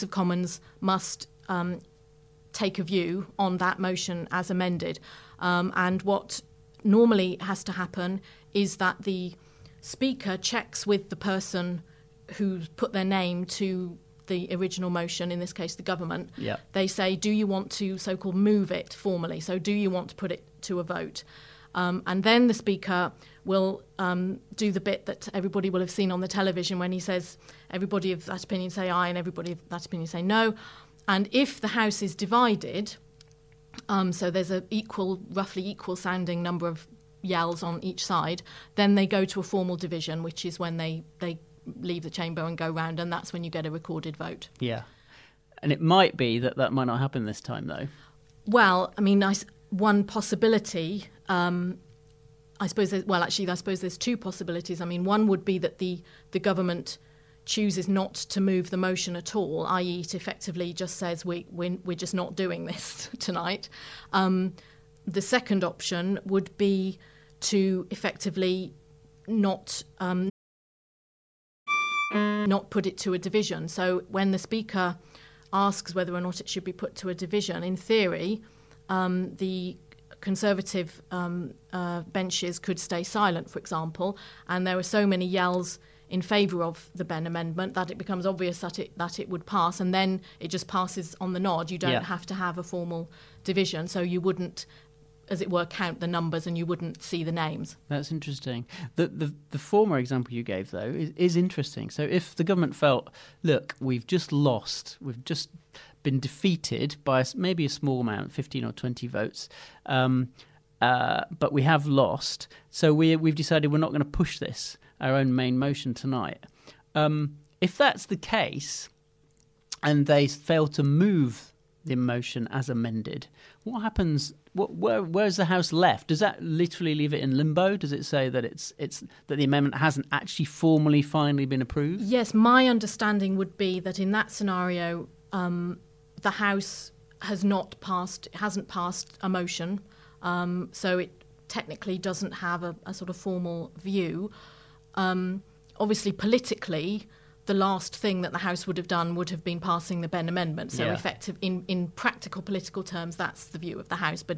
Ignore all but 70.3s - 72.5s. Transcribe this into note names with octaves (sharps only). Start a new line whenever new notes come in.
D6
G#3